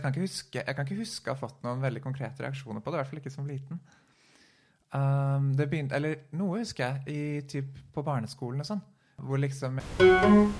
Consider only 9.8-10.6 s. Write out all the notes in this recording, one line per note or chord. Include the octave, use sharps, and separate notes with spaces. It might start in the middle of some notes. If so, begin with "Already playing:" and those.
F#3
G#3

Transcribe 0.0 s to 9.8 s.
kan ikke huske, jeg kan ikke huske å ha fått noen veldig konkrete reaksjoner på det. I hvert fall ikke som liten. Um, det begynte, eller noe husker jeg i, typ, på barneskolen og sånn. Hvor liksom